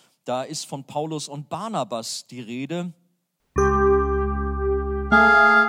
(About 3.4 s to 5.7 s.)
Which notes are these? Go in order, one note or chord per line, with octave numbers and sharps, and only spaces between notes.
C#2 G4
A3 G#4 F5